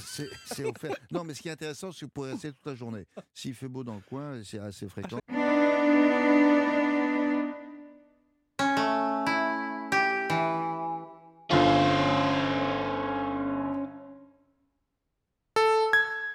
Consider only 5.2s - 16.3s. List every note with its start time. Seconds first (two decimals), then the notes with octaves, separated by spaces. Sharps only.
5.32 B3 D4 D#4
8.59 C#4
8.77 A3
9.26 E4
9.92 G4
10.30 E3
11.50 G1 C#4 F4 C5
15.56 A4
15.93 G#6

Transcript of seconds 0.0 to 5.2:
C'est offert. Non, mais ce qui est intéressant, c'est que vous pourrez rester toute la journée. S'il fait beau dans le coin, c'est assez fréquent.